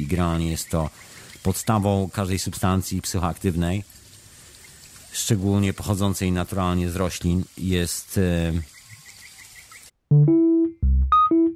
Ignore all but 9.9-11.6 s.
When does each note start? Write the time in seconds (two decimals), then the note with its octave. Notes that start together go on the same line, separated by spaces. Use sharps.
10.11 D3
10.28 E4
10.83 C2
11.12 D#6
11.31 E4